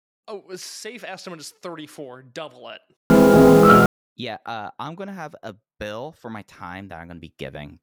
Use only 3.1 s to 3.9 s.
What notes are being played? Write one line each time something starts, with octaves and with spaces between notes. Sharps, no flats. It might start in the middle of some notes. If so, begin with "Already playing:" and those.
Already playing: E3 G#3 C4 F6
E3 G#3 C4
E6
B2 F6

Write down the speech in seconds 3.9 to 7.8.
Yeah, uh, I'm gonna have a bill for my time that I'm gonna be giving